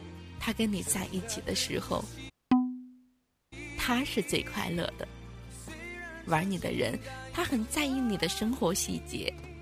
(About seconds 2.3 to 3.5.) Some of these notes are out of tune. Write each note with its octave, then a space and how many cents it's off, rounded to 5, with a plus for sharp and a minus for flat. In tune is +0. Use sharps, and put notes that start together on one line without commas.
B3 +35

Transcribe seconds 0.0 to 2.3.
他跟你在一起的时候，